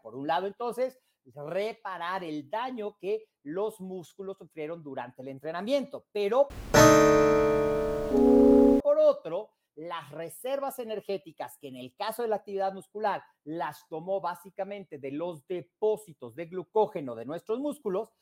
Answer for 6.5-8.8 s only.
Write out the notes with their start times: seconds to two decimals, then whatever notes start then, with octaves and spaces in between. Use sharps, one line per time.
6.74 D3 A3 D#4
8.11 B3 C#4 G#4